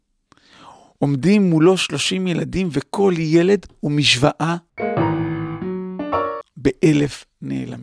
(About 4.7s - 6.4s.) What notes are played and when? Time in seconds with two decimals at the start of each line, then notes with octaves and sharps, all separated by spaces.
4.78 G#3 A#3 C#7
4.97 G#1 A2 E3 B4 A#5
5.62 F#3
5.99 D4
6.12 A#4 C#5 D5 A#5 C#6 E6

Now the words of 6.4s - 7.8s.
באלף נעלמים.